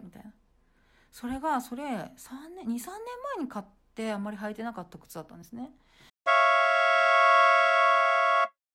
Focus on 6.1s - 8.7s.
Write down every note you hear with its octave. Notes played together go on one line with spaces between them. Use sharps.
C#5 E5 F5 C#6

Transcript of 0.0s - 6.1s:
みたいな。それが、それ、3年、2、3年 前に買ってあんまり履いてなかった靴だったんですね。